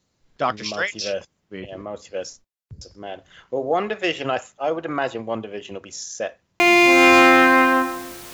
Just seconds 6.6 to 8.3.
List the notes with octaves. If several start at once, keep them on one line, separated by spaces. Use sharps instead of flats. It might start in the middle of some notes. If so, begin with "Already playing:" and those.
Already playing: F4
C4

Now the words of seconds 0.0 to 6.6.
Doctor Strange. Yeah, multiverse of man. Well, WandaVision, I th- I would imagine WandaVision will be set